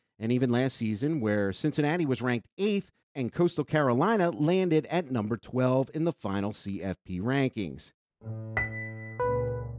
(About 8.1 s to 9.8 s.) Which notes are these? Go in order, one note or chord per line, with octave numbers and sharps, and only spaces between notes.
A2
B6
C#2 A#2 B4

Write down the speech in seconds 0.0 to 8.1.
and even last season, where Cincinnati was ranked eighth and Coastal Carolina landed at number 12 in the final CFP rankings.